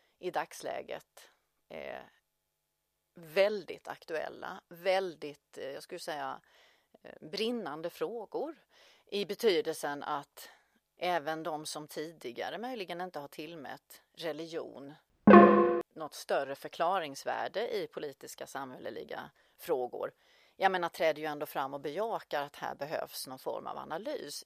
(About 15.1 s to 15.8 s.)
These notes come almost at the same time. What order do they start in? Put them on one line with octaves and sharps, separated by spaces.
G#3 B4 F4